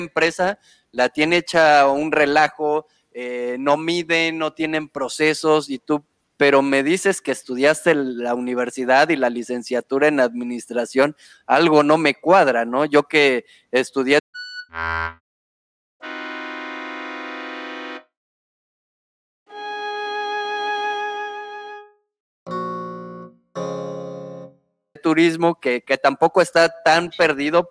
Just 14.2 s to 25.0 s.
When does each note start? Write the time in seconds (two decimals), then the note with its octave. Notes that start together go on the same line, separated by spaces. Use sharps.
14.34 F#6
14.72 E2
16.02 C4 D#4 F4 F#4 B4
19.53 G#4 G#5
22.47 A#1 F#4
23.56 F2 C#3 G#3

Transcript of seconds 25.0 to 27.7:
turismo, que, tampoco está tan perdido,